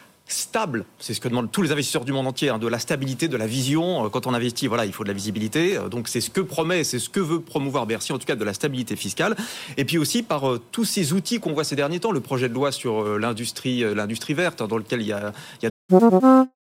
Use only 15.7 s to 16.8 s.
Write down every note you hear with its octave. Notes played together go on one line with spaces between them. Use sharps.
F#3
A#3
F#3
C4